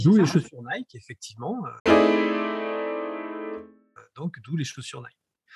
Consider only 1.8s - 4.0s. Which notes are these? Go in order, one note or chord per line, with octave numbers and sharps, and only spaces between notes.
A3 C4 D#4 E4 G#4 D5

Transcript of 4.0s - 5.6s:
donc, d'où les chaussures Nike.